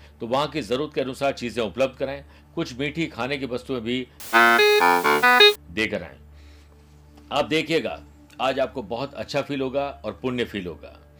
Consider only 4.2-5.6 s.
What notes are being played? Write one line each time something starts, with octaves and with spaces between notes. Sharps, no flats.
A#2
G#4
F2
D2
B3
G#4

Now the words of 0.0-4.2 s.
तो वहाँ की ज़रूरत के अनुसार चीज़ें उपलब्ध कराएँ। कुछ मीठी खाने की वस्तुएँ भी